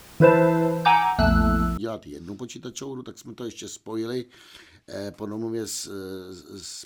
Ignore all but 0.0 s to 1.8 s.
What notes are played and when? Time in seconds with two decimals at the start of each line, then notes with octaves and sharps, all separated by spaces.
0.20 E3 E4 B4 C5 A5
0.85 F#5 G#5 A#5 D6 E6 G6
1.19 A#1 E2 A3 E6 F#6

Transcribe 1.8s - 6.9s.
dělat jednu počítačovou hru, tak jsme to ještě spojili eh, po domluvě s, s